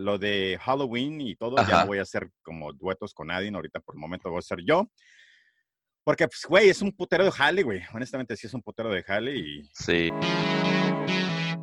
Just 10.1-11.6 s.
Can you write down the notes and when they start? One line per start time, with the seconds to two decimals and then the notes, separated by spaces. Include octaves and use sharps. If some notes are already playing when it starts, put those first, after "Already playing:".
Already playing: D#3 G#3 C#4 E4
10.23 F3
10.43 F#3
10.65 F#3
11.08 F#3
11.30 E3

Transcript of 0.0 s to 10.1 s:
lo de Halloween y todo, ya no voy a hacer como duetos con nadie, ahorita por el momento voy a ser yo. Porque, pues, güey, es un putero de jale, güey. Honestamente, sí es un putero de jale y, sí.